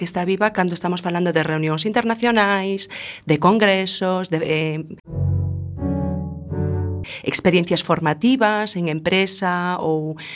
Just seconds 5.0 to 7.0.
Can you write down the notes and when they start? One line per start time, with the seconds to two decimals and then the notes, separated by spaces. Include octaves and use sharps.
5.10 F#1 F#2 C#3 E3
5.79 E2 D3 F#3 C#4
6.48 F#2 D3 F#3